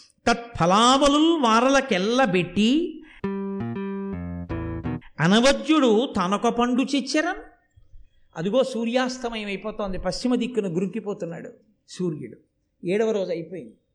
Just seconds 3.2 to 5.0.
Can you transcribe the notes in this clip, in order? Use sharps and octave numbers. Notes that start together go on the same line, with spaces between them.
G3
A#2
G3
F2
A1 E2 E3
E2 B2 D#3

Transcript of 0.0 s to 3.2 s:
తత్ఫలావలుల్ వారలకెల్లబెట్టి